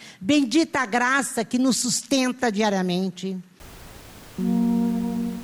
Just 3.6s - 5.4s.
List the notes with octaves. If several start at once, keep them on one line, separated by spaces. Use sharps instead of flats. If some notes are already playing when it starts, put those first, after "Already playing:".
F#3 A#3